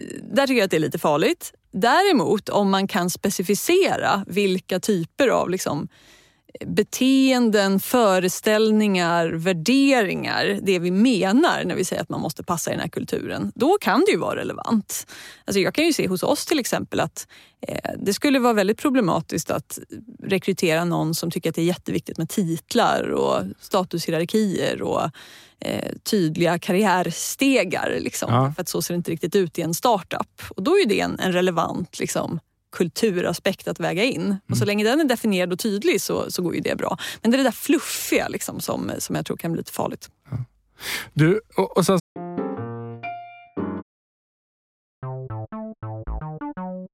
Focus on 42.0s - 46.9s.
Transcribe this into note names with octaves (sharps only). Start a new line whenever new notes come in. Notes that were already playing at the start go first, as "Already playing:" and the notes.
F3
G3 C4 C#4 G#4 A4
A#2
F5 D7
F#2 F#3 G#3 C#4 D4 E4
C3
A2
A3
A2
A1
D#3
D4
F#3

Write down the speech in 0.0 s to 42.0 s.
där tycker jag att det är lite farligt. Däremot om man kan specificera vilka typer av liksom, beteenden, föreställningar, värderingar, det vi menar när vi säger att man måste passa i den här kulturen, då kan det ju vara relevant. Alltså jag kan ju se hos oss till exempel att eh, det skulle vara väldigt problematiskt att rekrytera någon som tycker att det är jätteviktigt med titlar och statushierarkier och eh, tydliga karriärstegar. Liksom, Ja. För att så ser det inte riktigt ut i en startup. Och då är det en, en relevant liksom, kulturaspekt att väga in. Och så länge den är definierad och tydlig så, så går ju det bra. Men det är det där fluffiga liksom, som, som jag tror kan bli lite farligt. Du, och, och sen